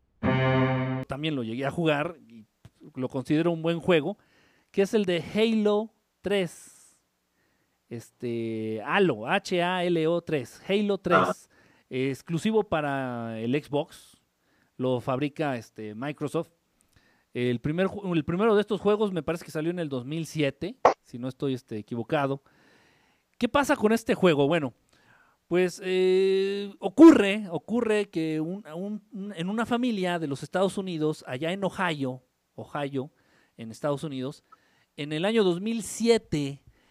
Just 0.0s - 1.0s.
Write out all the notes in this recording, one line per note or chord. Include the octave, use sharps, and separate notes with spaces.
C3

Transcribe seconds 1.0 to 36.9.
también lo llegué a jugar y lo considero un buen juego, que es el de Halo 3 este Halo, H-A-L-O 3, Halo 3, ah. eh, exclusivo para el Xbox, lo fabrica este, Microsoft. El, primer, el primero de estos juegos me parece que salió en el 2007, si no estoy este, equivocado. ¿Qué pasa con este juego? Bueno, pues eh, ocurre, ocurre que un, un, en una familia de los Estados Unidos, allá en Ohio, Ohio, en Estados Unidos, en el año 2007